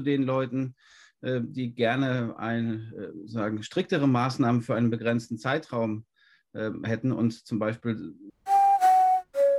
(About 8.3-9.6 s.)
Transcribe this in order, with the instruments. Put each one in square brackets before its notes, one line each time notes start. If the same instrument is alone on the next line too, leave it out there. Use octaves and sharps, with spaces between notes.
[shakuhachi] G5
F#5
C#5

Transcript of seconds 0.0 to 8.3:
den Leuten, äh, die gerne ein, äh, sagen, striktere Maßnahmen für einen begrenzten Zeitraum äh, hätten und zum Beispiel